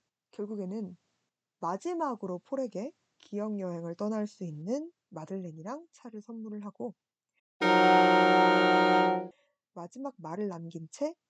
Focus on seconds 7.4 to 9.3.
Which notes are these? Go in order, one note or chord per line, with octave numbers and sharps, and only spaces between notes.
F3 F#3 D#4 A#4 F#5